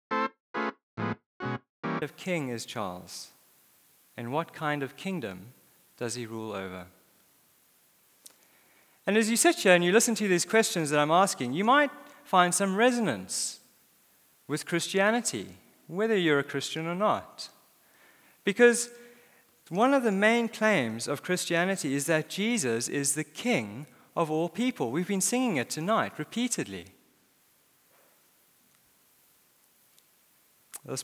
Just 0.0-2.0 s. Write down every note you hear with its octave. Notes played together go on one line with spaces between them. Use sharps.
A3 C4 E4 A4 C5
A3 C#4 F4 G#4 B4
A2 F3 G#3 B3
B2 G#3 C#4 F#4
E3 G3 A#3 C#4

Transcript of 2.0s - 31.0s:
of king is Charles? And what kind of kingdom does he rule over? And as you sit here and you listen to these questions that I'm asking, you might find some resonance with Christianity, whether you're a Christian or not. Because one of the main claims of Christianity is that Jesus is the King of all people. We've been singing it tonight repeatedly. This